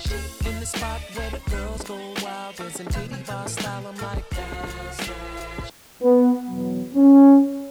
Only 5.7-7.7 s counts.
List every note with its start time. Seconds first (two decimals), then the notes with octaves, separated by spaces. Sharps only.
6.02 B3
6.49 E2 B2 F#3
6.95 C#4